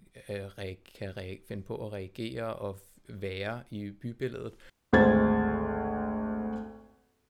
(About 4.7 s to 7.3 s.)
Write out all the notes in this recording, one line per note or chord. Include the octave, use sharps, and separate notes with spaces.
G#1 D2 G#3 C5 G#6 A6